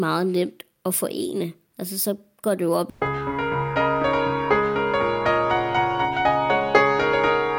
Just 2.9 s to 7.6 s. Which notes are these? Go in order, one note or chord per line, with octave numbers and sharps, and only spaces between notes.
C#2 G#4
C#3
A#4
C#2
C#3 A#4 D#5
D#4 C#5
A#4
C#2
G#3 G#4
C#4 A#4
C#5
A#2 A#4
A#2 A#4 D#5
A#2 F#5 A#5
A#2 F#5 A#5
C#3 F#5 A#5
F#5
C#3 D#5 G#5
G#3 C#5 F#5
C#3 G#4 C#5
D#4 A#4
C#5
D#4 A#4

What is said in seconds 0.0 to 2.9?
meget nemt at forene. Altså, så går det jo op